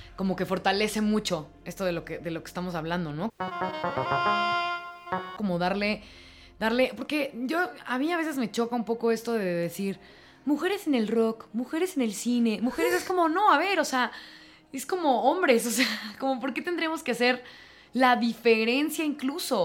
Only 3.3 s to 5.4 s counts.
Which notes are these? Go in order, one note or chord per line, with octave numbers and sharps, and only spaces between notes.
F#3 F#4
F4
F#3 D#4
D#4
F3 C#4
C3 D#4
F4
C#3
G#3
F4
F#3 F#4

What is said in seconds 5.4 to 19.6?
Como darle, darle, porque yo, a mí a veces me choca un poco esto de decir, mujeres en el rock, mujeres en el cine, mujeres es como, no, a ver, o sea, es como hombres, o sea, como, ¿por qué tendríamos que hacer la diferencia incluso?